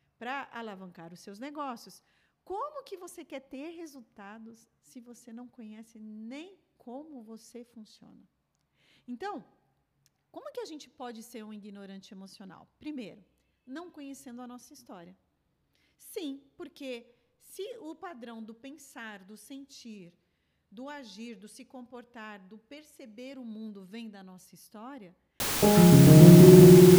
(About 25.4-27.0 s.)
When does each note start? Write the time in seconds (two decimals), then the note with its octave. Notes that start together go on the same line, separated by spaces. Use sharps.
25.62 G#3
25.77 F3
25.92 C#3
26.06 D#3
26.21 F3
26.40 F#3
26.59 F3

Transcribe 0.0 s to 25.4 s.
para alavancar os seus negócios, como que você quer ter resultados se você não conhece nem como você funciona? Então, como que a gente pode ser um ignorante emocional? Primeiro, não conhecendo a nossa história. Sim, porque se o padrão do pensar, do sentir, do agir, do se comportar, do perceber o mundo vem da nossa história,